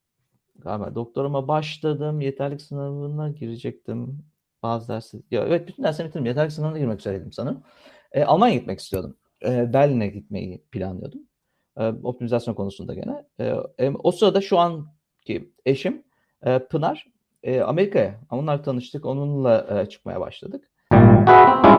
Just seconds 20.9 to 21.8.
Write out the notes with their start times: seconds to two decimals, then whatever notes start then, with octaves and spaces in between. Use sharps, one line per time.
20.91 G#1 A#2 G3
21.27 F#4 G#4 B4 E5
21.47 C4
21.64 G3 G#3 C#4 D4 E4 F4